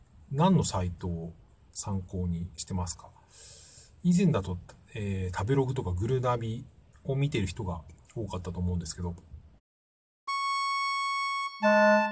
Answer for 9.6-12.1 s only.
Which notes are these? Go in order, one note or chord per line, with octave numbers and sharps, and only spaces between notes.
C#6
G#3 A5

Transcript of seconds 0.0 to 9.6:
何のサイトを参考にしてますか？以前だと、えー食べログとかグルナビを見てる人が多かったと思うんですけど、